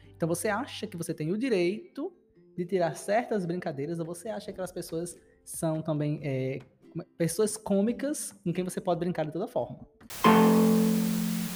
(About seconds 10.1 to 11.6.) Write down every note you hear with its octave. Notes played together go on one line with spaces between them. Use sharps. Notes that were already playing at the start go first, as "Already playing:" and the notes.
F3 A3 A4 C6